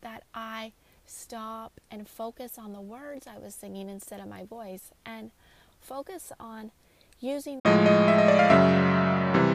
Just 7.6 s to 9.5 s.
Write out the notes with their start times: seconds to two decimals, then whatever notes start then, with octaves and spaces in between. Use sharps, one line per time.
7.65 A2 F3 G#3 D#5
7.86 D#5
8.08 E5
8.18 D#5
8.28 D5
8.39 F5
8.50 F#2 C#3 F#3 E5
9.34 C3 E3 G3